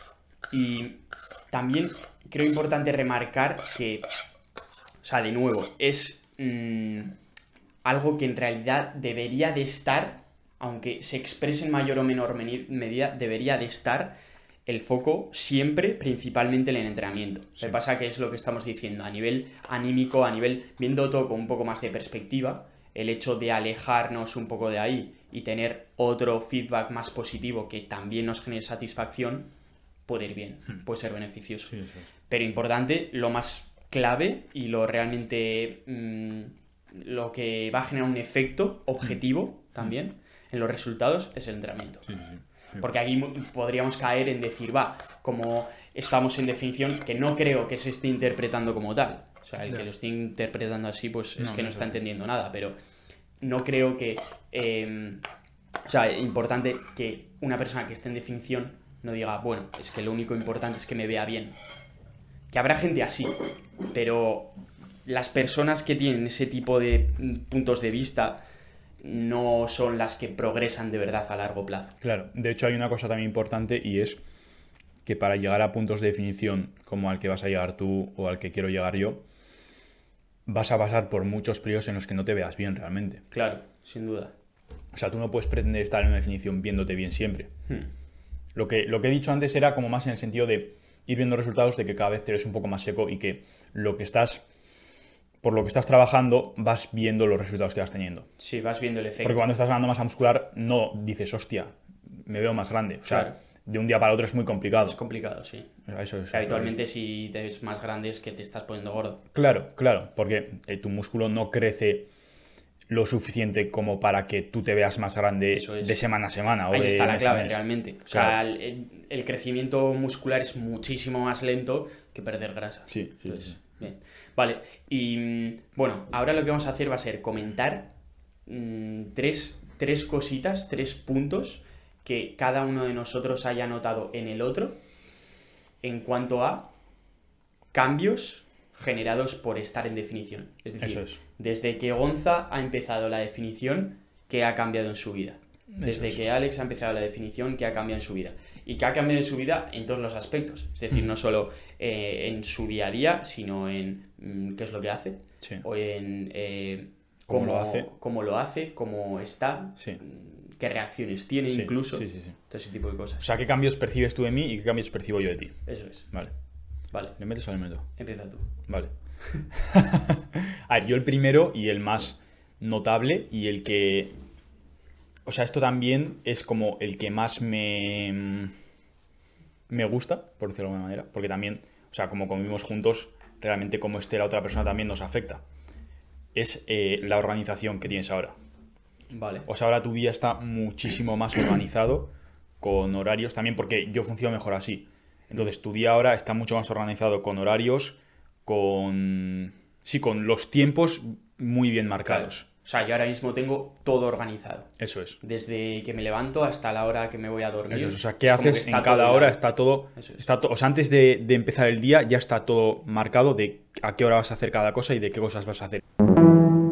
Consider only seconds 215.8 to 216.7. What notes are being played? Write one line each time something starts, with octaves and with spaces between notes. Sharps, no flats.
G#2
F#2
E3